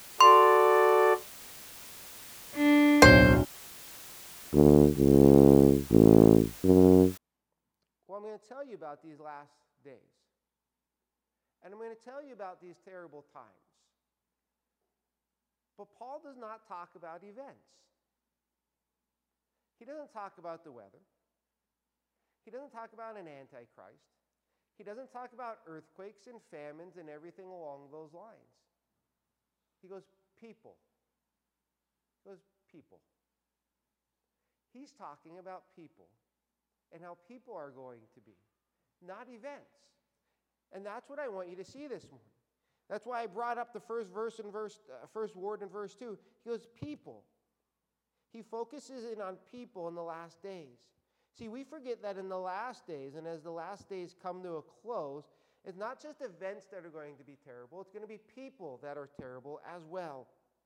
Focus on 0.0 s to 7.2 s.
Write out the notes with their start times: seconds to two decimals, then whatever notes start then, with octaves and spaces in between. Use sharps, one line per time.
0.21 F#4 A4 D5 C6
2.56 D4
3.02 D1 B1 C5 G7
4.54 D2
4.98 C#2
5.91 A1
6.64 F#2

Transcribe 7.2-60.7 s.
well, I'm going to tell you about these last days. And I'm going to tell you about these terrible times. But Paul does not talk about events. He doesn't talk about the weather. He doesn't talk about an antichrist. He doesn't talk about earthquakes and famines and everything along those lines. He goes, people. Goes, people. He's talking about people and how people are going to be, not events. And that's what I want you to see this morning. That's why I brought up the first verse in verse, uh, first word in verse 2. He goes, people. He focuses in on people in the last days. See, we forget that in the last days, and as the last days come to a close, it's not just events that are going to be terrible, it's going to be people that are terrible as well.